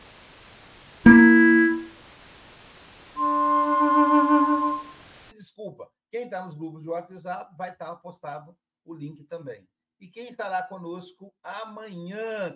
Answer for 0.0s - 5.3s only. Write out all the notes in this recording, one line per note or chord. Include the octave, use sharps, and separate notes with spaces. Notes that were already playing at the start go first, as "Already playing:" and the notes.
A#3 E4
D4 C6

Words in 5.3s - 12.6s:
desculpa. Quem está nos grupos de WhatsApp vai estar tá postado o link também. E quem estará conosco amanhã,